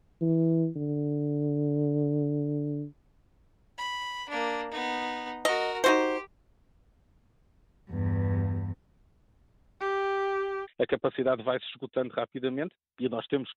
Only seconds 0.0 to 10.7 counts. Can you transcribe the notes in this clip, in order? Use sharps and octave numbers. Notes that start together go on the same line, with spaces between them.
E3
D3
B5
A#3 D4
B3 D#4
F#4 A#4 D#5
D#4 F#4 G4 C5
E2 G2
G4